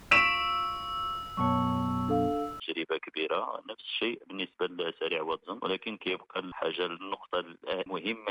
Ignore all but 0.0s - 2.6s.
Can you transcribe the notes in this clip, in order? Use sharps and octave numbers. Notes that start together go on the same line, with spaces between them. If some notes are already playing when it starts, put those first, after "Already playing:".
F4 C#6 E6 B6 D7 E7
F#2 B2 C#5 A5 C#6
D4 A4 F5